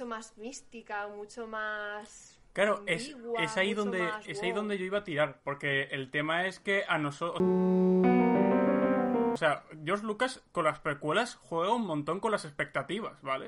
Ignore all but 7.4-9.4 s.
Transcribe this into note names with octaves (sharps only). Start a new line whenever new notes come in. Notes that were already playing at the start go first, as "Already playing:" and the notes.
Already playing: F#3 A3
B3
A#3
G3
C4
C#4
C4
B3
A#3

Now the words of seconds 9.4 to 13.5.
sea, George Lucas con las precuelas juega un montón con las expectativas, ¿vale?